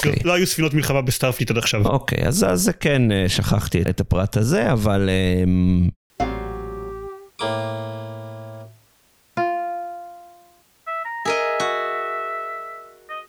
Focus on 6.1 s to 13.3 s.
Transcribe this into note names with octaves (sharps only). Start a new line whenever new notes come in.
A1 A#2 F#3 C4 G4 F5
A2 A#3 D6
F4
E5
A#5
G#4 A#4 D#5 E5
F#4
D#5